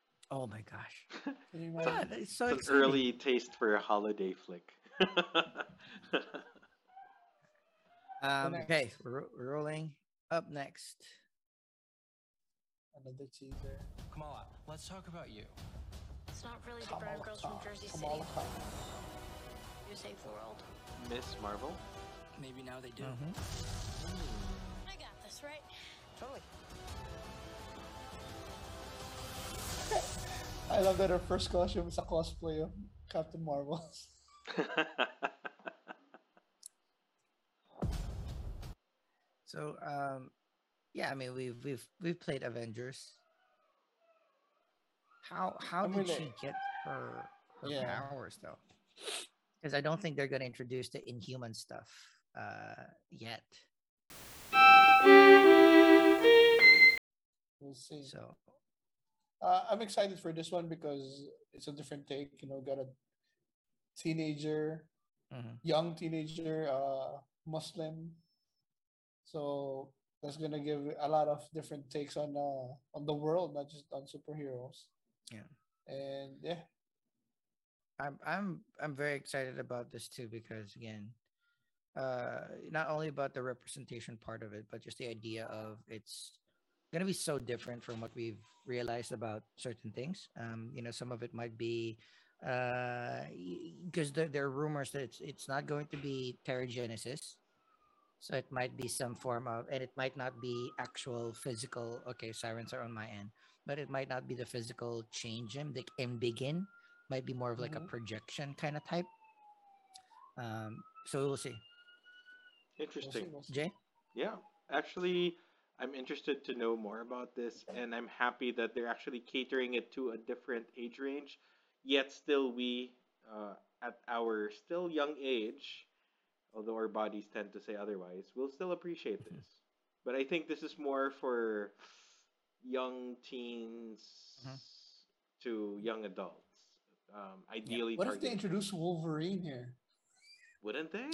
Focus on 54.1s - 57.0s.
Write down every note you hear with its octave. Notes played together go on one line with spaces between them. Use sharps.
G5 E6
C#4 G4
E4 G4
A#4
C7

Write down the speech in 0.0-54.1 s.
oh my gosh, Can you God, it's so It's an early taste for a holiday flick. Um, next. okay, ro- rolling up next. Another teaser. Kamala, let's talk about you. It's not really the Kamala brown girls from Khan. Jersey City Kamala Khan. who save the world. Miss Marvel. Maybe now they do. Mhm. I got this, right? Totally. I love that her first costume is a cosplay of Captain Marvel. So, um, yeah, I mean, we've we've we've played Avengers. How how I'm did really- she get her her Yeah. powers though? Because I don't think they're gonna introduce the Inhuman stuff uh yet.